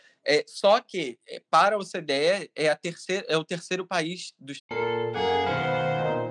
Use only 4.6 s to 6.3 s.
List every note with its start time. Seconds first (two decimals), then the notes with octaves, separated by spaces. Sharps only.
4.71 A#2 A4 A#4 C7
5.14 F#2 A#3 G#4 F#5
5.46 B2 D#3 B4 C5 F5 F#5 F#6
5.99 A#2 D#4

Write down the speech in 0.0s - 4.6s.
É, só que, é, para a OCDE, é, a terceira, é o terceiro país dos